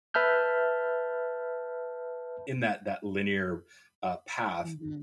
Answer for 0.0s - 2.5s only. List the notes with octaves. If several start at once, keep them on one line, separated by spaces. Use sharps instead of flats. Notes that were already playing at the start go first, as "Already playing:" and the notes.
B4 E5 A5 F6 G6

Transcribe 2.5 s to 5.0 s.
in that that linear uh, path mm-hmm.